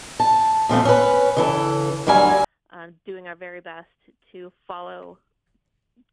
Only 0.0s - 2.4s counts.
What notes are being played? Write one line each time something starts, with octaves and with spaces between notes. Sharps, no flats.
A5
A#2 F3 A3 C4
C#4 B4
C#3 E3 A4
D2 F#3 G3 F5 G#5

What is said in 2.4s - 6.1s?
uh, doing our very best to follow